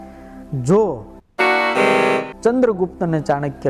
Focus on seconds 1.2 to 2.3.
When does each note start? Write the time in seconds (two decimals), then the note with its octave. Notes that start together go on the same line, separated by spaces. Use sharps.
1.40 A#3 D4 E4 F#4
1.75 C3 D#3 E3 G3 G#3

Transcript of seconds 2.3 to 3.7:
ચંદ્રગુપ્ત અને ચાણક્ય